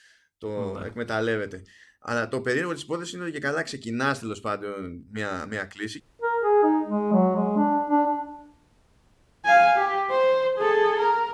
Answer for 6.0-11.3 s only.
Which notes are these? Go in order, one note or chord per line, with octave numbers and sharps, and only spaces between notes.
A#4
G#4
D#4
G#3
F#3
G#3
D4
D4
F5 G#5
G4
C5
G#4 A4
A#4